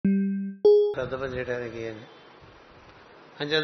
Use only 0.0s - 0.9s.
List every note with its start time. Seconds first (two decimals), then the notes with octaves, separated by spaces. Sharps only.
0.05 G3
0.65 G#4